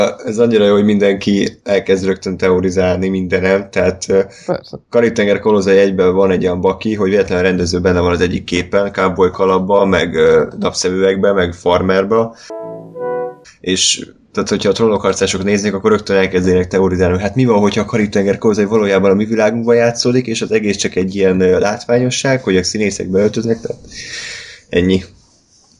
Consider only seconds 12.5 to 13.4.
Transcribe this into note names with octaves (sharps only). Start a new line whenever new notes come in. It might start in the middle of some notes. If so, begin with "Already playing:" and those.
Already playing: E4 A4
A1 A2 F#3
E2 D3 F#3 F#4 B4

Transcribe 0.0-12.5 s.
ez annyira jó, hogy mindenki elkezd rögtön teorizálni mindenem, tehát Persze. Karib-tenger kolózai egyben van egy olyan baki, hogy véletlenül a rendező benne van az egyik képen, cowboy kalapba, meg ö, napszemüvegbe, meg farmerba,